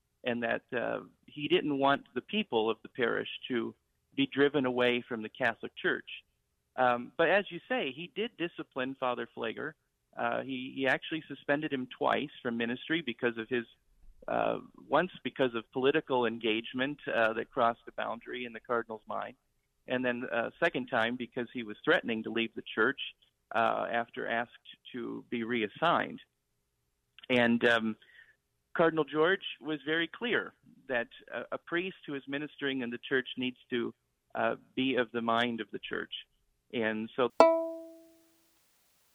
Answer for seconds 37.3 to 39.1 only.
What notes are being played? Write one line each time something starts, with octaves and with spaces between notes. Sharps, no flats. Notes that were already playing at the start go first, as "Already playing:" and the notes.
E4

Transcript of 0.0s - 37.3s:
and that uh, he didn't want the people of the parish to be driven away from the Catholic Church. Um, but as you say, he did discipline Father Pfleger. Uh, he, he actually suspended him twice from ministry because of his, uh, once because of political engagement uh, that crossed a boundary in the cardinal's mind, and then uh, second time because he was threatening to leave the church uh, after asked to be reassigned. And um, Cardinal George was very clear that a, a, priest who is ministering in the church needs to uh, be of the mind of the church. And so